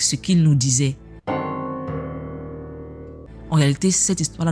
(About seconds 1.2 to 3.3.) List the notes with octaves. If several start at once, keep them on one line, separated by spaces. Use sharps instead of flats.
F#2 D3 D#3 G#3 C4 D4 C5 C#5
D#1